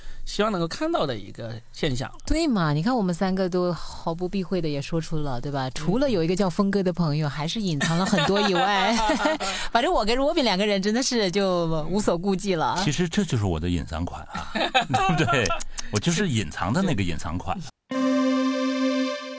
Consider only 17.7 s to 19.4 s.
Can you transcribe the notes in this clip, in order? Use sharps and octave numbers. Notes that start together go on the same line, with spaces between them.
C4 C5 D5